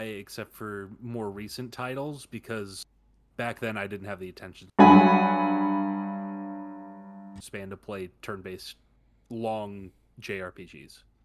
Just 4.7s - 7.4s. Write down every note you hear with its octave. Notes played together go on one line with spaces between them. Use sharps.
G2 F#3 F#5 G#5 B5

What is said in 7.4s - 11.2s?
span to play turn-based long JRPGs,